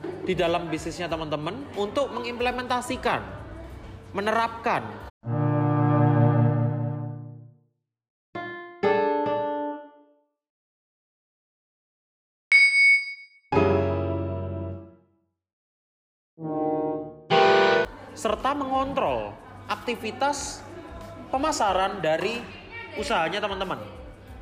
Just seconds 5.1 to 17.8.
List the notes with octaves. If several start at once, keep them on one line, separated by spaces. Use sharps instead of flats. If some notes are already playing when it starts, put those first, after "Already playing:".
A#2 D3
F4
D4 G#4 A4
D4
C#7
F#2 C#3 F3 G3 A#3 E4 G#4 G#5
D2 A#2 D#3
A#2 F3 G3 A3 F4 G4 A#4 B4